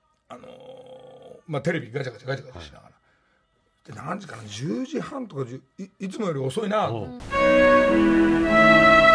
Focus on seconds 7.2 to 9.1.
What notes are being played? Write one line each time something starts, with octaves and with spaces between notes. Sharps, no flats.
F#3 B3 D#4 C#5
E3 G#3 B3 E4
D#3 A3 C#4 E4 E5